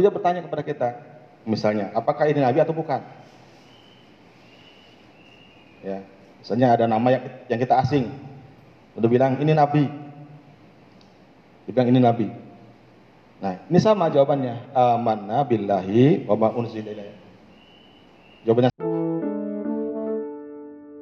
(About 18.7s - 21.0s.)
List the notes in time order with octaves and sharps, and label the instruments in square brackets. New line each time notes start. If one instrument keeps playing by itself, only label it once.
[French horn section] E3 [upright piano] A4
[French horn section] G#3 [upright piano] D4
[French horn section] A3 [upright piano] D4
[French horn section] A3
[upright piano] A4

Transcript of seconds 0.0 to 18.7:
dia bertanya kepada kita, misalnya, apakah ini nabi atau bukan? Ya, misalnya ada nama yang, yang kita asing, lalu bilang ini nabi, bilang ini nabi. Nah, ini sama jawabannya. Amanna billahi wa ma Jawabannya